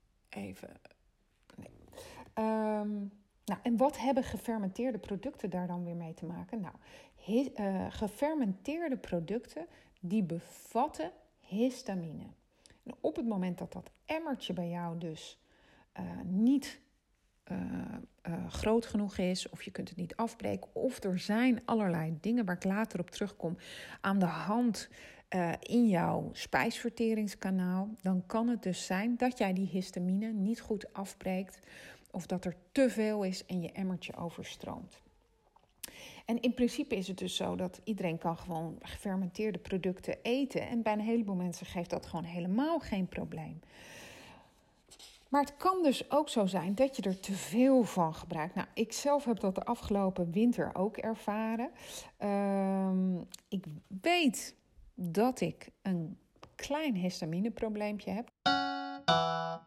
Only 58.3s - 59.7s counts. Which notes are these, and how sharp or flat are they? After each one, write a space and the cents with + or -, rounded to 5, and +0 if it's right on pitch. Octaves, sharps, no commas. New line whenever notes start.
C#4 +0 F#5 +0
E3 +0 F#5 +0 D6 +0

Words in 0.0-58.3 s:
even. Um, nou, en wat hebben gefermenteerde producten daar dan weer mee te maken? Nou, he, uh, gefermenteerde producten die bevatten histamine. En op het moment dat dat emmertje bij jou dus uh, niet uh, uh, groot genoeg is, of je kunt het niet afbreken, of er zijn allerlei dingen waar ik later op terugkom aan de hand in jouw spijsverteringskanaal, dan kan het dus zijn dat jij die histamine niet goed afbreekt, of dat er te veel is en je emmertje overstroomt. En in principe is het dus zo dat iedereen kan gewoon gefermenteerde producten eten. En bij een heleboel mensen geeft dat gewoon helemaal geen probleem. Maar het kan dus ook zo zijn dat je er te veel van gebruikt. Nou, ik zelf heb dat de afgelopen winter ook ervaren. Uh, ik weet dat ik een klein histamineprobleempje heb.